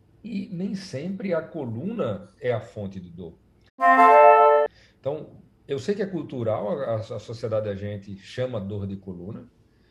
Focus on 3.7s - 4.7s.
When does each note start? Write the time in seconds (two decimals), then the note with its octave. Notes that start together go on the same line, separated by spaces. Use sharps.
3.81 C4 F5
3.98 A4 F5
4.10 D5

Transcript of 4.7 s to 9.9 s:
Então, eu sei que é cultural, a, a sociedade a gente chama dor de coluna,